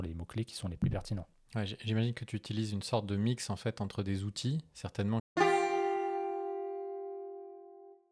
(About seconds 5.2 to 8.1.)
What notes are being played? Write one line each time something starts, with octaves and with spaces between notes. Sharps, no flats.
F4 G4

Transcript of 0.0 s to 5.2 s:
les mots-clés qui sont les plus pertinents. J'imagine que tu utilises une sorte de mix en fait entre des outils, certainement